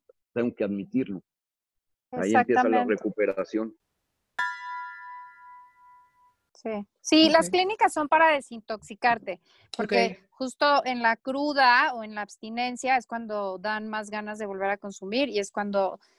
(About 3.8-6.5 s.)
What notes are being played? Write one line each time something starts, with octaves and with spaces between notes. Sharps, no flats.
B5 F6 G#6 A6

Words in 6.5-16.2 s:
Sí, sí las clínicas son para desintoxicarte, porque justo en la cruda o en la abstinencia es cuando dan más ganas de volver a consumir y es cuando